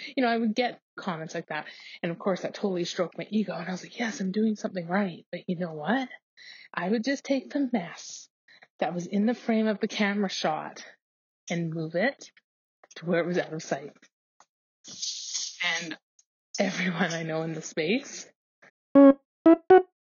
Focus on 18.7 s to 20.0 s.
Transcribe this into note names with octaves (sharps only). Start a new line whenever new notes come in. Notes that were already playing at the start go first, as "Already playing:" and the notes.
C#4
E4
F#4